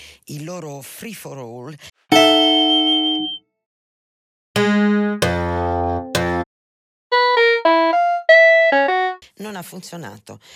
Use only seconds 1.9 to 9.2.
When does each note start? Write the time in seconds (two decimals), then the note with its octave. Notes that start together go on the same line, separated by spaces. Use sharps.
2.12 D#4 A4 E5 F#5 G7
4.56 G#3
5.22 F2
6.15 F2
7.12 B4
7.37 A#4
7.65 E4
7.93 F5
8.29 E5
8.72 C#4
8.88 F#4